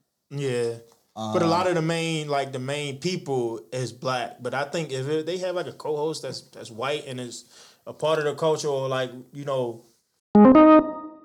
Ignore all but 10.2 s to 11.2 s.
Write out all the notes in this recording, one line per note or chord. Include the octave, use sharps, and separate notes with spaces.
G#3
C4
D#4